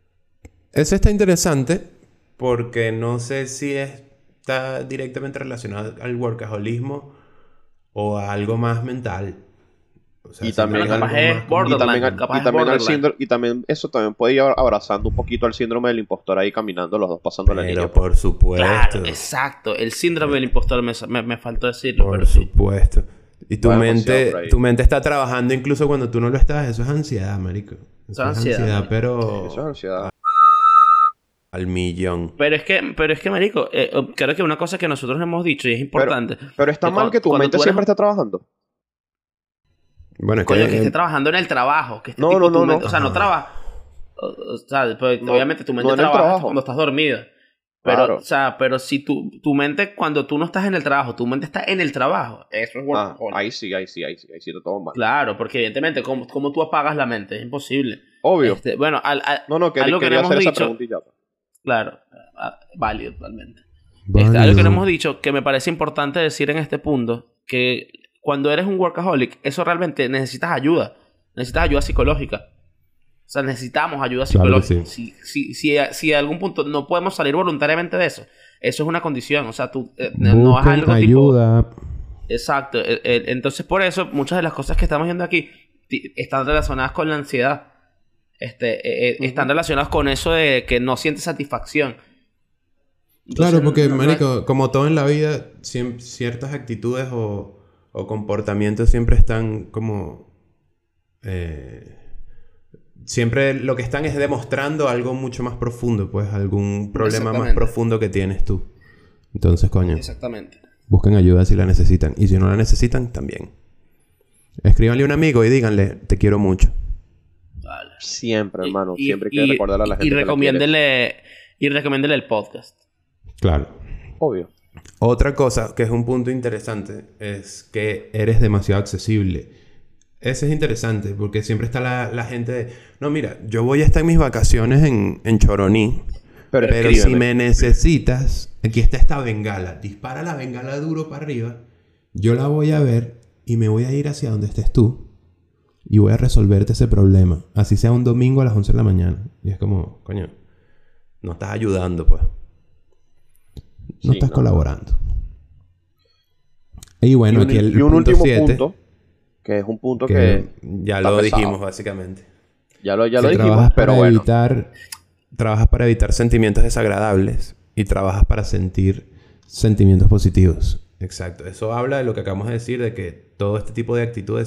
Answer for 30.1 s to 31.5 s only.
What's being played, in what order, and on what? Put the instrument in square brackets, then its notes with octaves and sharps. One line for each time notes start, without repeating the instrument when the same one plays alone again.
[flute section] D#6 E6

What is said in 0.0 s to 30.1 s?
Ese está interesante porque no sé si está directamente relacionado al workaholismo o a algo más mental. O sea, Y también al- es Y también, al- capaz y es también al borderline. síndrome, y también eso también puede ir abrazando un poquito al síndrome del impostor ahí caminando los dos pasando la línea. Pero por supuesto. Claro, exacto. El síndrome del impostor me, me, me faltó decirlo, Por sí. supuesto. Y tu mente, tu mente está trabajando incluso cuando tú no lo estás. Eso es ansiedad, marico. Eso, es ansiedad, pero Eso es ansiedad.